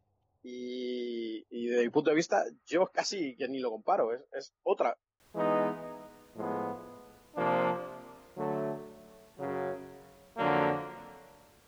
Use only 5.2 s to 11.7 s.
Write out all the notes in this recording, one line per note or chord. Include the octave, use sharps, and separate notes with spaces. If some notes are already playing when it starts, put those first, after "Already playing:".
E3 G#3 B3 D#4
A2 F3 G#3 B3
C3 F3 A#3 D4
D3 F#3 A3
F#2 C#3 F#3
F2 D3 F#3 A#3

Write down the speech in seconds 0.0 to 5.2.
Y, y desde mi punto de vista, yo casi que ni lo comparo, es, es otra.